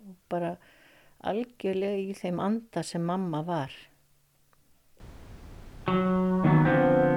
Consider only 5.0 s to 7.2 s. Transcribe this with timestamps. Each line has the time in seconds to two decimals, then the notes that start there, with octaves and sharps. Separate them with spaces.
5.88 F#3
6.44 D#2 D#3 E3 F#3 B3
6.65 D3 F3 B3 C4